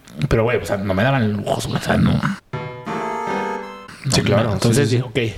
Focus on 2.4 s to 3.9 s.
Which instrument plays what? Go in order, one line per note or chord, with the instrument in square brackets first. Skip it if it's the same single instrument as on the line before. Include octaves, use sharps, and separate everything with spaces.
[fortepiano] B2
[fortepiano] A1 A3 [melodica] A#3 G#4 A4
[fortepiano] G3 B3
[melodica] C6 E6